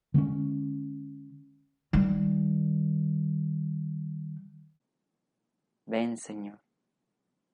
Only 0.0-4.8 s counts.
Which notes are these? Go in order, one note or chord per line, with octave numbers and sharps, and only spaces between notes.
D3 G#3 B3 C#4
D#3 G3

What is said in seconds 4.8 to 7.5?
Ven, Señor,